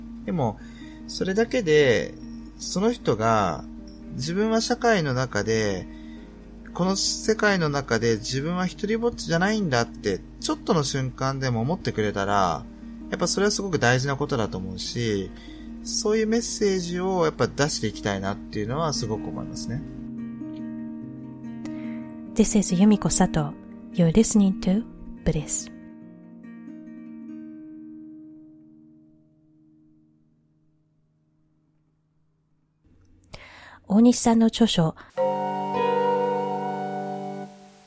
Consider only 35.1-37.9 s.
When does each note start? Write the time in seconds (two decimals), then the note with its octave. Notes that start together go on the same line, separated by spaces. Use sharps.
35.17 D3 G3 C5 F#5 A#5
35.74 G#4 A#4 B4